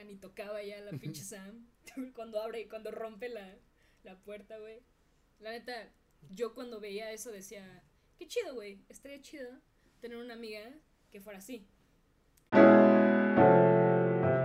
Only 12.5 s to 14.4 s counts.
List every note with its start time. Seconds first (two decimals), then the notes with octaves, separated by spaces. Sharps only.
12.52 B2 G#3 C#4 E4 G#4
13.36 C3 F3 A3 C#4 F#4
14.23 C3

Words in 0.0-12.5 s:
ni tocaba ya la pinche Sam. cuando abre, cuando rompe la, la puerta, güey. La neta, yo cuando veía eso decía, qué chido, güey. Estaría chido tener una amiga que fuera así.